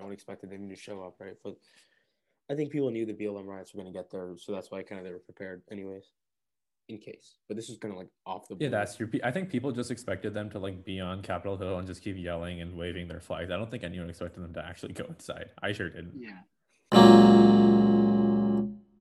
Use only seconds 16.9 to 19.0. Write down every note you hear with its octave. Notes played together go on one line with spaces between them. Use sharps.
C#2 A#2 F#3 A#3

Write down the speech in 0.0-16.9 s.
No one expected them to show up, right? But I think people knew the BLM riots were going to get there, so that's why kind of they were prepared, anyways, in case. But this is kind of like off the. Yeah, that's true. Pe- I think people just expected them to like be on Capitol Hill and just keep yelling and waving their flags. I don't think anyone expected them to actually go inside. I sure didn't. yeah,